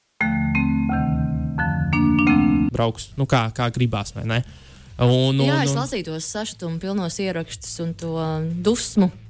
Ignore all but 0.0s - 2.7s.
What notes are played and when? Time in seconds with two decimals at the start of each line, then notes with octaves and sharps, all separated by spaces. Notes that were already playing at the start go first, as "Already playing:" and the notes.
0.21 D#2 D3 F3 A3
0.55 A3 C4
0.89 D2 C3 D#3
1.58 F2 D3 F3
1.93 A#3 D4
2.19 D4
2.27 D2 C3 F3 A3 C4